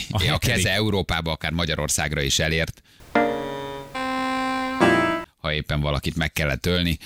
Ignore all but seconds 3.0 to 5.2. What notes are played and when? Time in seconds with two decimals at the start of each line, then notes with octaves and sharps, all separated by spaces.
3.15 C#3 A#3 D4
3.95 C4
4.81 F2 A#2 G3 D#4 E4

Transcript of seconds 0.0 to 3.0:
A A, a keze Európába, akár Magyarországra is elért,